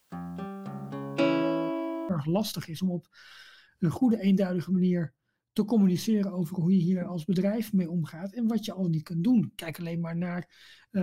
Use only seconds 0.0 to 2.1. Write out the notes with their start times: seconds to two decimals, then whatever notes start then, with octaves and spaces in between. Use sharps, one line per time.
0.12 F2
0.38 G3
0.66 C#2
0.92 C#3
1.18 E3 C#4 E4